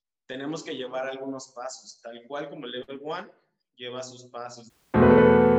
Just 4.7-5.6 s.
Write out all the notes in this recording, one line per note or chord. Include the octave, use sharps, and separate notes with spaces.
E2 B2 A3 C5
B4
A4
B3 B4